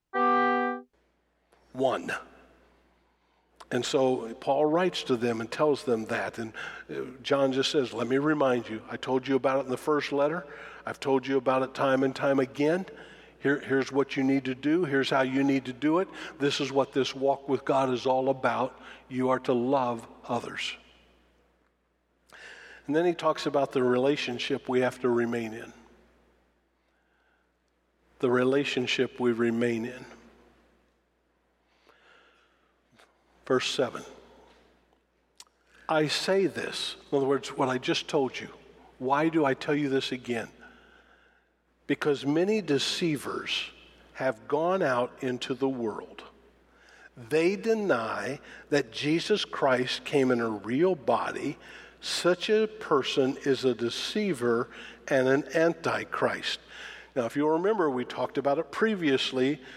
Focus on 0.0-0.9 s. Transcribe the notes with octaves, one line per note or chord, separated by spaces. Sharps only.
B3 G4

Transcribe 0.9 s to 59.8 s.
One. And so Paul writes to them and tells them that. And uh, John just says, Let me remind you, I told you about it in the first letter. I've told you about it time and time again. Here, here's what you need to do. Here's how you need to do it. This is what this walk with God is all about. You are to love others. And then he talks about the relationship we have to remain in. The relationship we remain in. Verse 7. I say this. In other words, what I just told you. Why do I tell you this again? Because many deceivers have gone out into the world. They deny that Jesus Christ came in a real body. Such a person is a deceiver and an antichrist. Now, if you'll remember, we talked about it previously.